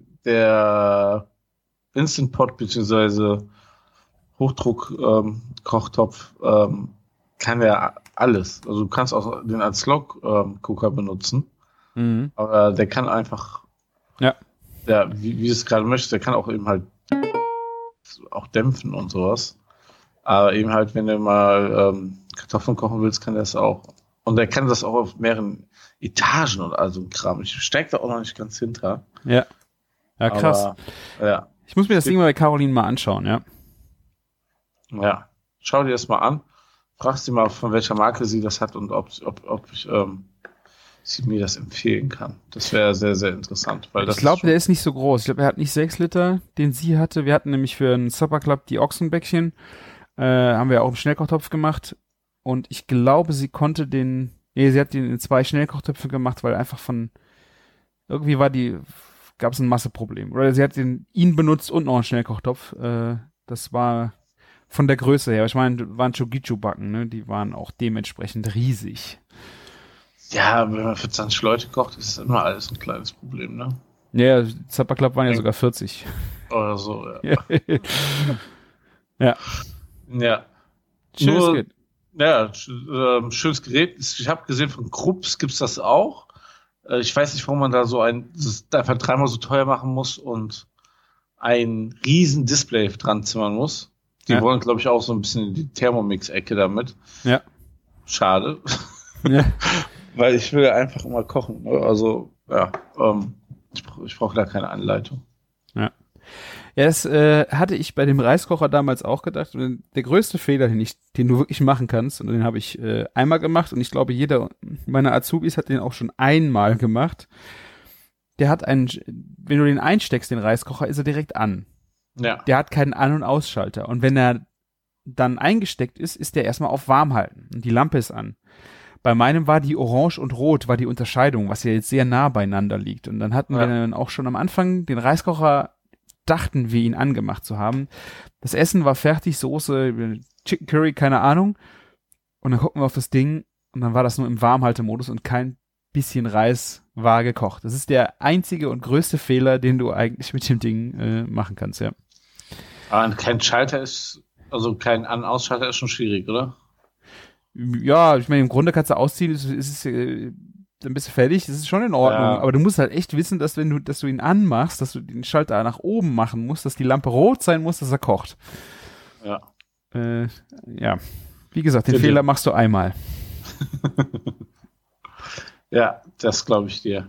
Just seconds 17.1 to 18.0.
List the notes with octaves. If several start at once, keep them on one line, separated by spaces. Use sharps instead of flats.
C#4
A4
A#4